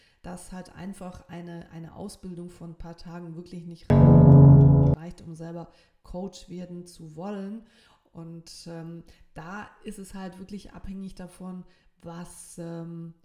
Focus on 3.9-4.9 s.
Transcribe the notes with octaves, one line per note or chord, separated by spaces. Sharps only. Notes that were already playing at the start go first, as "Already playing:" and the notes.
Already playing: F#1
E2
C#3
F#1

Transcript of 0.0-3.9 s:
dass halt einfach eine, eine Ausbildung von ein paar Tagen wirklich nicht